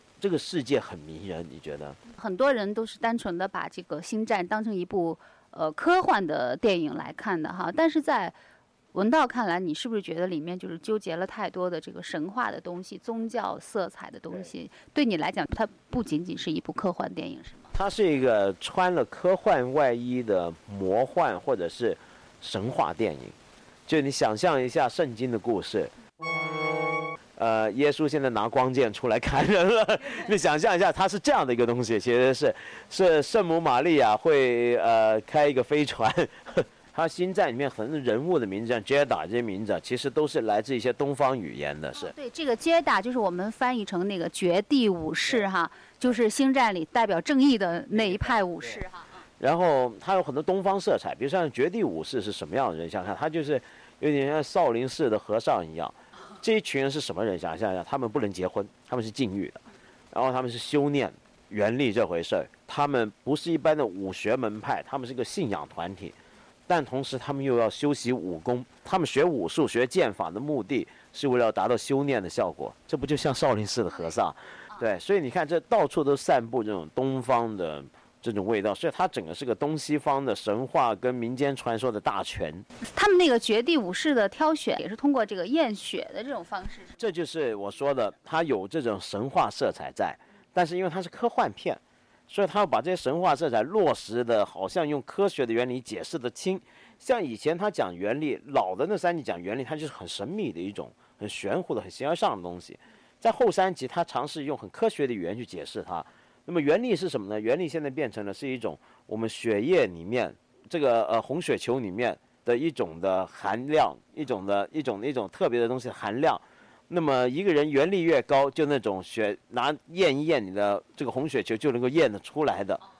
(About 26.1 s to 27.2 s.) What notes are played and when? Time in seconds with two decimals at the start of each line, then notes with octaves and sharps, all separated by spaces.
26.21 D#3 E3 C#6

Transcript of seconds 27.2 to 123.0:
呃，耶稣现在拿光剑出来砍人了， 你想象一下，它是这样的一个东西，其实是是圣母玛利亚会呃开一个飞船。他星战里面很多人物的名字，像 Jedi 这些名字，其实都是来自一些东方语言的。是对这个 Jedi 就是我们翻译成那个绝地武士哈，就是星战里代表正义的那一派武士哈。然后他有很多东方色彩，比如像绝地武士是什么样的人？想想他就是有点像少林寺的和尚一样。这一群人是什么人？想象一下，他们不能结婚，他们是禁欲的，然后他们是修炼原力这回事儿，他们不是一般的武学门派，他们是个信仰团体。但同时，他们又要修习武功。他们学武术、学剑法的目的是为了达到修炼的效果。这不就像少林寺的和尚？对，所以你看，这到处都散布这种东方的这种味道。所以它整个是个东西方的神话跟民间传说的大全。他们那个绝地武士的挑选也是通过这个验血的这种方式。这就是我说的，它有这种神话色彩在，但是因为它是科幻片。所以他要把这些神话色彩落实的，好像用科学的原理解释的清。像以前他讲原理，老的那三集讲原理，它就是很神秘的一种、很玄乎的、很形而上的东西。在后三集，他尝试用很科学的语言去解释它。那么原理是什么呢？原理现在变成了是一种我们血液里面这个呃红血球里面的一种的含量，一种的一种一种特别的东西含量。那么一个人原力越高，就那种血拿验一验你的这个红血球就能够验得出来的。